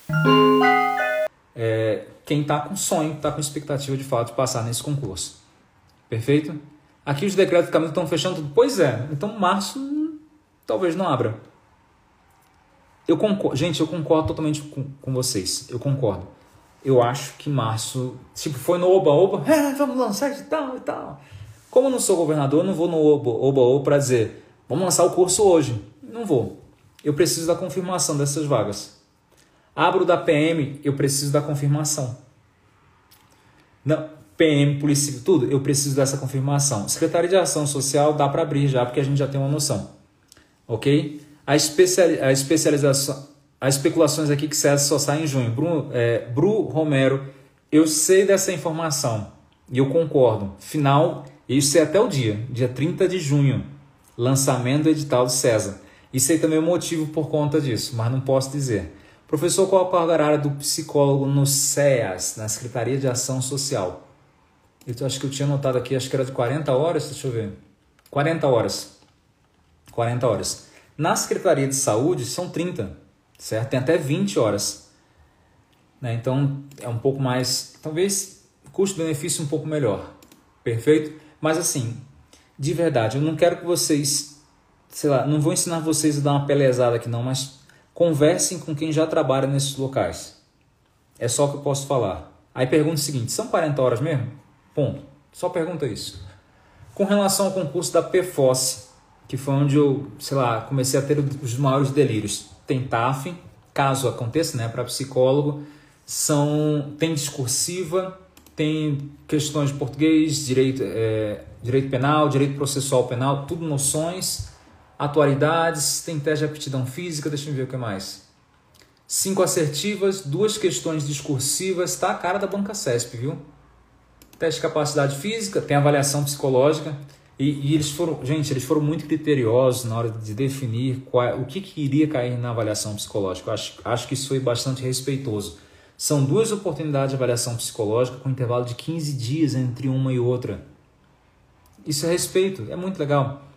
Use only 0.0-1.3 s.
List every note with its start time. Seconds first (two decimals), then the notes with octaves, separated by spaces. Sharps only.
0.09 D#3 F6
0.25 C4 G#4 C6 F7
0.61 F#5 G5 D#6 F#6 B6 C7
0.97 D#5 F#6 A6